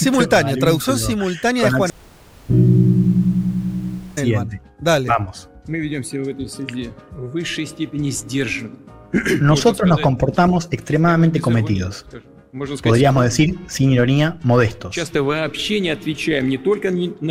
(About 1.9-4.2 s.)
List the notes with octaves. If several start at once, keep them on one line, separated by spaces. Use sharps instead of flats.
G#1 B2 F3 F#3 D#4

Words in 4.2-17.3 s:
Elman. Dale. Vamos. Nosotros nos comportamos extremadamente cometidos. Podríamos decir, sin ironía, modestos.